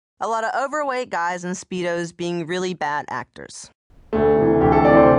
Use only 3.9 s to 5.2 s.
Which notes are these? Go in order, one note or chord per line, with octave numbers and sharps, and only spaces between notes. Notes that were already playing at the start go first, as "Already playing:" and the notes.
D2 A3
C3 E3
D2 G4
A4
C3 E3 D5
C5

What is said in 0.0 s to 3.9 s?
A lot of overweight guys in Speedos being really bad actors.